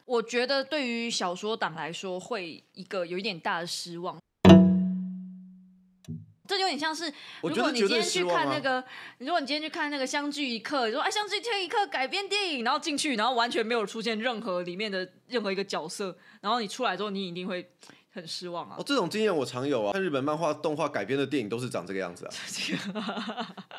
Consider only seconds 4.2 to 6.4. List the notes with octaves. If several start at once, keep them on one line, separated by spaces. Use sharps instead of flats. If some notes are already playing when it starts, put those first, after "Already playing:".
F#2 E3